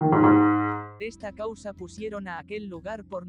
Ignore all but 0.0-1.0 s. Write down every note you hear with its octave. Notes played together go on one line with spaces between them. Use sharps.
D#3
G#2
G#2